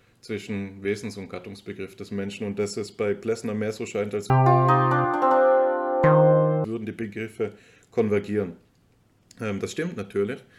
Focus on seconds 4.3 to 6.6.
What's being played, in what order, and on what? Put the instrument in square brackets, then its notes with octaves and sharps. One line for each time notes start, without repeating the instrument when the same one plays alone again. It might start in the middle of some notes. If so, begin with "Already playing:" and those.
Already playing: [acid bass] C3 [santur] G4
[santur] F4
D#4
D4
D4
C4
D4
[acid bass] D#3 [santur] C5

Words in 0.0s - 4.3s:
zwischen Wesens- und Gattungsbegriff des Menschen und dass es bei Plessner mehr so scheint, als